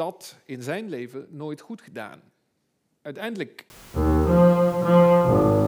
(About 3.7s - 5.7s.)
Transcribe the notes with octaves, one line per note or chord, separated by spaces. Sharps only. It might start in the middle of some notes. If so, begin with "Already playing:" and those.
D#2
F3
F3
G#1